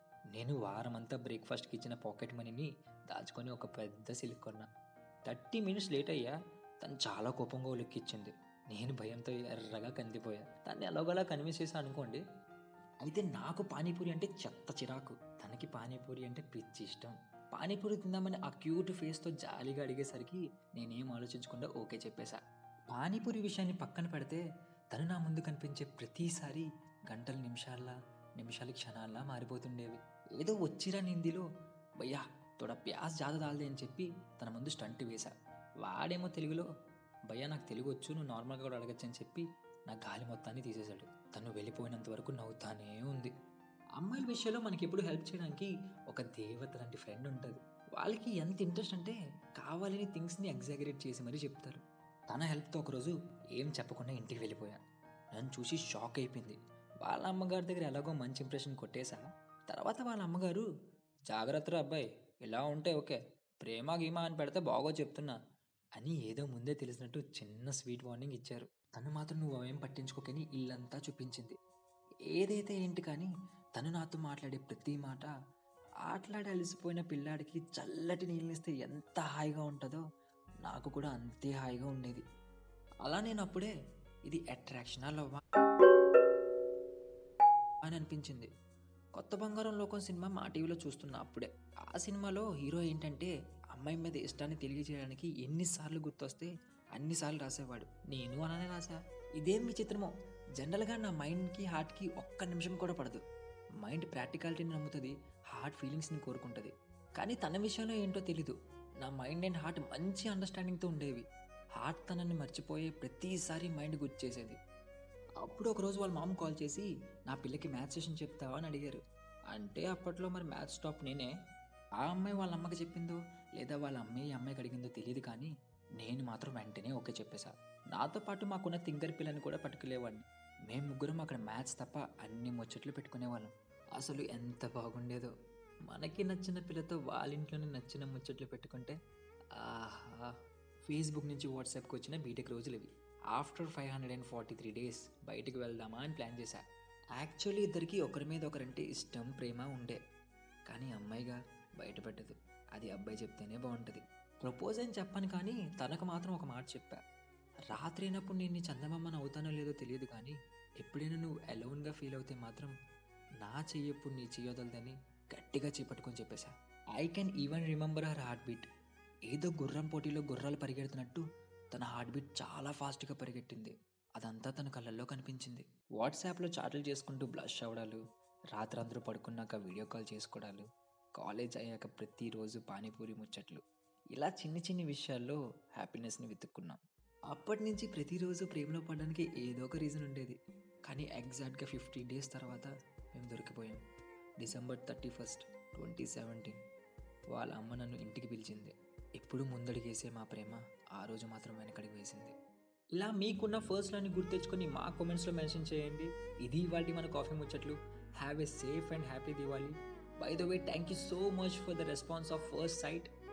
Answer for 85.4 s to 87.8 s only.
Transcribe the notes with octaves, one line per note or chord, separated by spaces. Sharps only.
C#4 G4 D#5 G#5 E6
F#4 G4 B4 C#5
A#4 B4 D#5
G#5